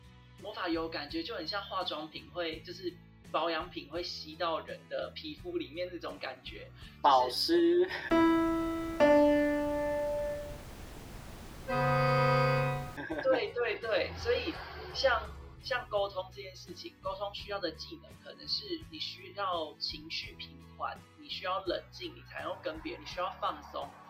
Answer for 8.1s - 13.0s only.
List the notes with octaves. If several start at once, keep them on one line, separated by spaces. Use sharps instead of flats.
E4
D4
C#3 B3 B4 C5 D#6